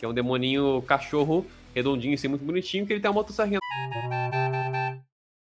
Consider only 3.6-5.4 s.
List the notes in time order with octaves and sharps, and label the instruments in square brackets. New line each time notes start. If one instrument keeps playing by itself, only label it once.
[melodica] B5
[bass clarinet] C3 [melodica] G#5 A#5
[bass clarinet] A#2 [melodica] G#5 A#5
[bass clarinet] B2
[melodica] G5 A5
[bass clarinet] C3 [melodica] G5 A5
[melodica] G5 A5
[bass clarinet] C3
[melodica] G5 A5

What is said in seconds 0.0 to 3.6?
Que é um demoninho cachorro redondinho assim, muito bonitinho, que ele tem uma motosserrinha